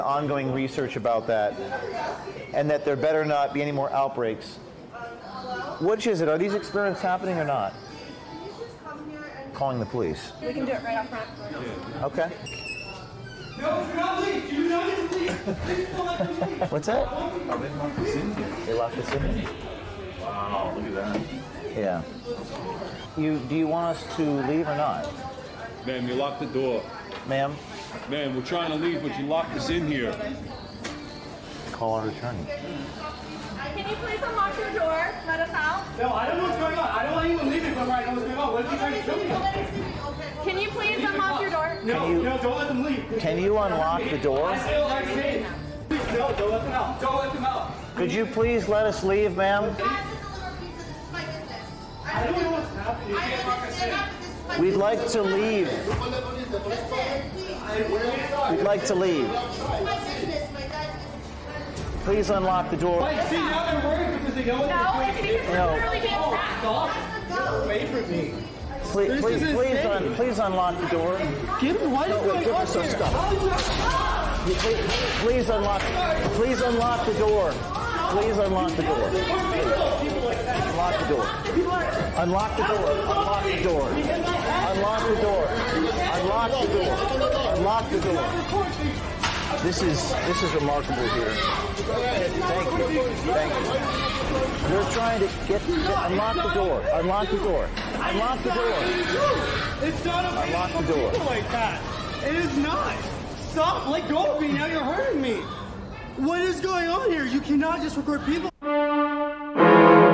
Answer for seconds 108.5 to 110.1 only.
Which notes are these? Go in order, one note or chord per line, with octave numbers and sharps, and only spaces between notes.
D4
E3 F3 G#3 F4 C#5